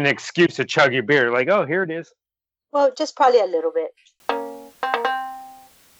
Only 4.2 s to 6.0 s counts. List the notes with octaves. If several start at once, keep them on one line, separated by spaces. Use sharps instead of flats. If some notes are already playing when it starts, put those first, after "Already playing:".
A#3 C#4
C4
A#3
C4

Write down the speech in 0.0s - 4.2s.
an excuse to chug your beer. Like, oh, here it is. well, just probably a little bit.